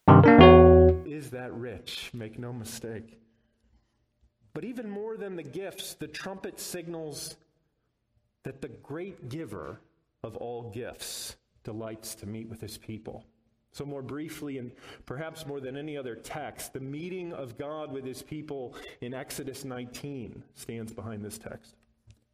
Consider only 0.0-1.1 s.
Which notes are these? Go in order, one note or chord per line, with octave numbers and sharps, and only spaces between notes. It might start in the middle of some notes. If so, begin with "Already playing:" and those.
G2 C3 D#3
A#3 D4 A#4
E2 F#4 C#5